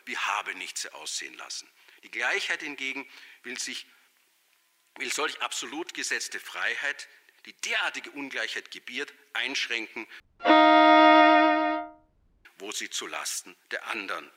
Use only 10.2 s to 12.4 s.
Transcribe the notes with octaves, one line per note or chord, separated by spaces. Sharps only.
D#4 F5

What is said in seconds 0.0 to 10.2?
wie Habenichtse aussehen lassen. Die Gleichheit hingegen will, sich, will solch absolut gesetzte Freiheit, die derartige Ungleichheit gebiert, einschränken,